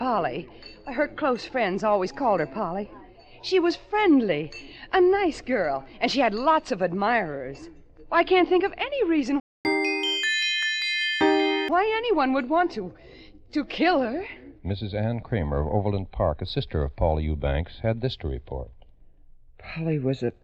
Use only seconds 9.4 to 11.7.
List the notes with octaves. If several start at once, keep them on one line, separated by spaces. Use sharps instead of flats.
D#4 G4 C7
D#7
G7
A6
D#7
A6
C7
G7
D#4 G4 A6
C7